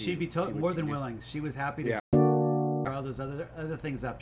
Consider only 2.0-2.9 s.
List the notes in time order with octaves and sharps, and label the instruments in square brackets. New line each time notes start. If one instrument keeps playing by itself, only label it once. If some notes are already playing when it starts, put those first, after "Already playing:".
[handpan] D3 A#3 D4 F#4 D5